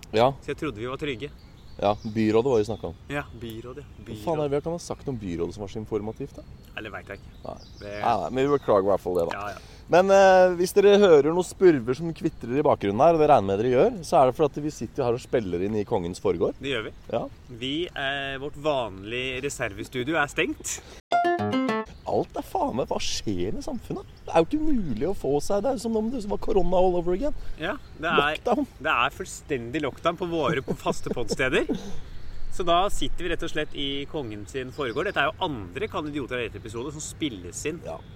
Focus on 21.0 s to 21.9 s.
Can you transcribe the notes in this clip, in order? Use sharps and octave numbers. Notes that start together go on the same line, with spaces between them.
F5
F4
G#2
C4
A3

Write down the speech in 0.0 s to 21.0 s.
ja, Så jeg trodde vi var trygge. Ja, byrådet var vi snakka om. Ja, byrådet. byrådet. Hva faen er det vi kan ha sagt om byrådet som var så informativt? da? Eller veit jeg ikke. Nei. Det, Nei, nei, Men vi beklager i hvert fall det, da. ja, ja. Men eh, hvis dere hører noen spurver som kvitrer i bakgrunnen her, og det regner med dere gjør, så er det fordi vi sitter her og spiller inn i Kongens foregård. Det gjør vi. Ja. Vi, eh, Vårt vanlige reservestudio er stengt.